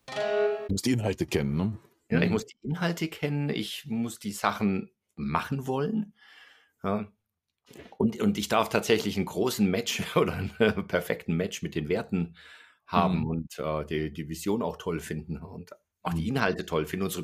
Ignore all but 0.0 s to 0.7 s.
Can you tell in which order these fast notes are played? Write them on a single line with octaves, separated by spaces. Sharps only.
C4 G#4 G#3 A3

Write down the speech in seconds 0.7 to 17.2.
muss die Inhalte kennen, ne? Ja, ich mhm. muss die Inhalte kennen, ich muss die Sachen machen wollen. Ja. Und, und ich darf tatsächlich einen großen Match oder einen perfekten Match mit den Werten haben mhm. und äh, die, die Vision auch toll finden und auch die mhm. Inhalte toll finden, unsere